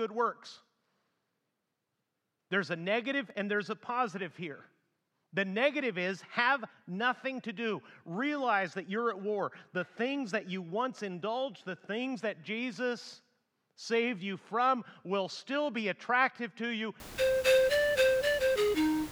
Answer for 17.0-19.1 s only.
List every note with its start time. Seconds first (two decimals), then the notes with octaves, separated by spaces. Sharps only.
17.18 C5
17.44 C5
17.70 D5
17.97 C5
18.23 D5
18.40 C5
18.57 G#4
18.75 D#4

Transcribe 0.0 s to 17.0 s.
good works. There's a negative and there's a positive here. The negative is have nothing to do. Realize that you're at war. The things that you once indulged, the things that Jesus saved you from, will still be attractive to you.